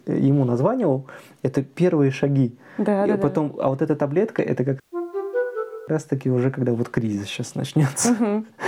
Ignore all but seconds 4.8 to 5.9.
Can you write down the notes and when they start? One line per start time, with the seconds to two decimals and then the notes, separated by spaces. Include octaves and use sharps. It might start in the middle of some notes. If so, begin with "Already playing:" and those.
4.92 F4
5.13 G4
5.33 B4
5.55 A4